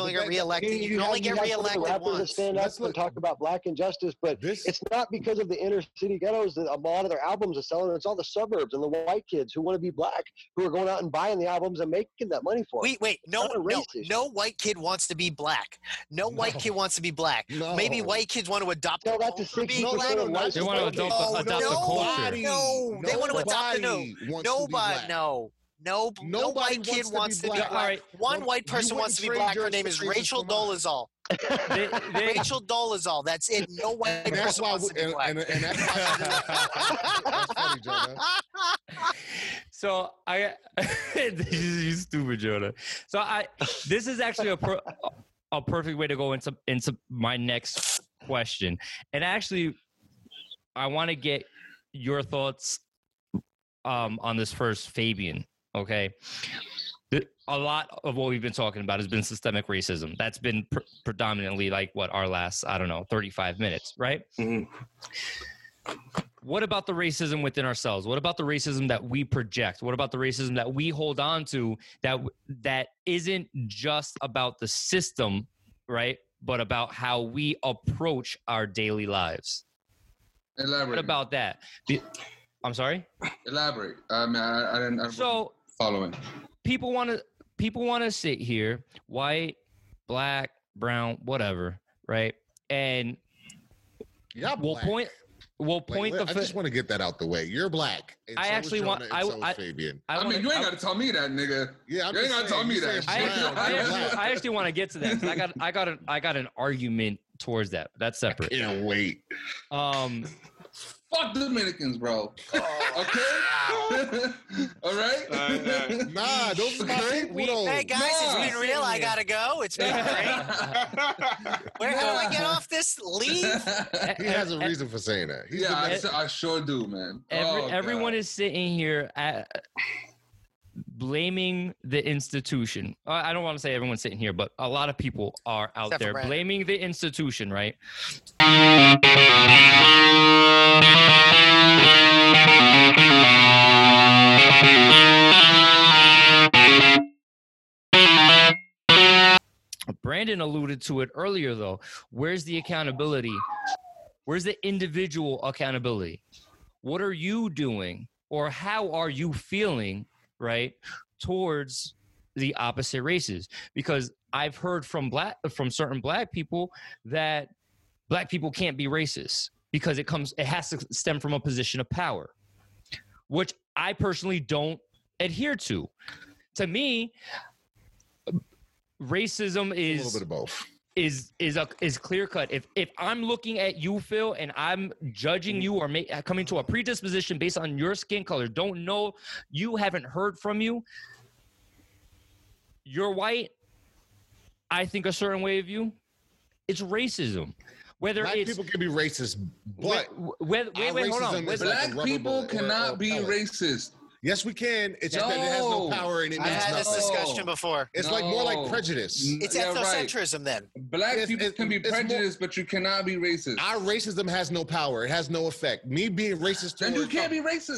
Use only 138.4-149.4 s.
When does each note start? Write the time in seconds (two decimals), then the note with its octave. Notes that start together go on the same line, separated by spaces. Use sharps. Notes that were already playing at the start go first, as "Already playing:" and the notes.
Already playing: D#3
138.78 C#3
139.04 C#3
139.17 C#3
139.29 B2
139.48 B2
139.55 C#3
139.80 D#3
140.82 D#3
140.95 E3
141.09 D#3
141.32 E3
141.78 C#3
141.84 D#3
142.34 D#3
142.48 D#3
142.60 B2
142.73 C#3
142.98 D#3
143.11 C#3
143.24 B2
144.38 C#3
144.50 C#3
144.64 C#3
144.76 B2
144.89 D#3
145.31 F#3
145.40 E3
145.91 D#3
146.54 B2
146.67 C#3
146.80 C#3
147.94 F#3
148.06 E3
148.17 D#3
148.29 E3
148.90 E3
148.96 F#3